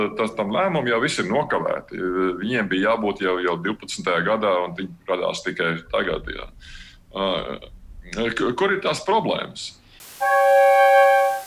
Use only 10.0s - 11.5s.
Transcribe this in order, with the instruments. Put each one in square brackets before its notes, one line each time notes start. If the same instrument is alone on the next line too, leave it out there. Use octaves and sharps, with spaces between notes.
[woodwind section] C#5 [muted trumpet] G5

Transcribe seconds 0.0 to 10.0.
tas tam lēmumam jau viss ir nokavēti. Viņiem bija jābūt jau, jau 12. gadā, un viņi radās tikai tagad. Jā. Kur ir tās problēmas?